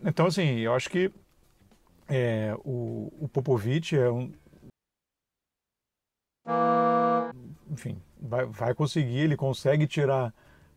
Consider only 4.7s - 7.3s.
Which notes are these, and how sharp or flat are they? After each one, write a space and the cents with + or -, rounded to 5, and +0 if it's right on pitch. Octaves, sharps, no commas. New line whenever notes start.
E3 +0 A#3 +0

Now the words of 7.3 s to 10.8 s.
Enfim, vai, vai conseguir, ele consegue tirar